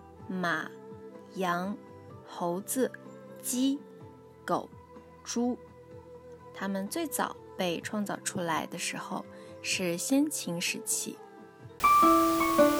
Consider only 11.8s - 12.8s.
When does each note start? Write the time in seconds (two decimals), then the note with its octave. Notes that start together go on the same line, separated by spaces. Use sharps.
11.84 D6
12.02 E4
12.40 C#6
12.58 D4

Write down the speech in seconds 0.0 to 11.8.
马、羊、猴子、鸡、狗、猪。他们最早被创造出来的时候是先秦时期，